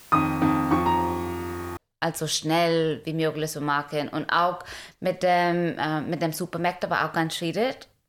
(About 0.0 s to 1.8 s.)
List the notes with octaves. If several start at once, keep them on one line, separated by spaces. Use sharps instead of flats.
F2 D#3 D#6
F2 D#3
F2 F3 C#6
A#5